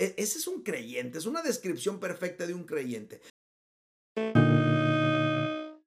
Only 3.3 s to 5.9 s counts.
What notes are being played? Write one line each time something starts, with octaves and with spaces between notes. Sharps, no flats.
A3
A#2 D3 D#4